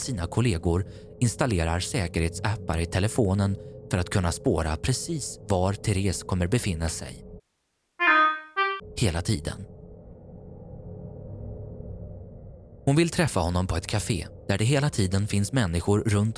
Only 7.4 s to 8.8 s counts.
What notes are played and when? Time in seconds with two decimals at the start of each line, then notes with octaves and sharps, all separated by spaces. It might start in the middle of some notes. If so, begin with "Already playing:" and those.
8.00 F4
8.07 D#4
8.57 G4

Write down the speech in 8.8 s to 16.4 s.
hela tiden. Hon vill träffa honom på ett café där det hela tiden finns människor runt